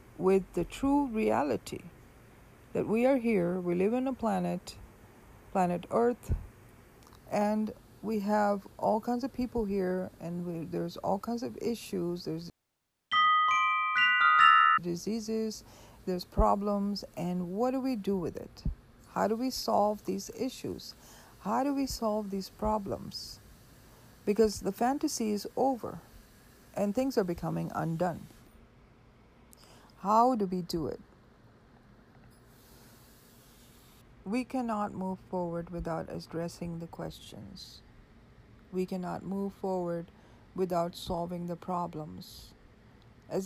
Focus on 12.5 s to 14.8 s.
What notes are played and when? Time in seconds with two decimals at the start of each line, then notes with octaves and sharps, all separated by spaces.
13.12 D#6 B6 G7
13.48 C6 D7
13.96 F#6 B6 F7
14.21 D#6 F6
14.39 E6 A6 A#6 F7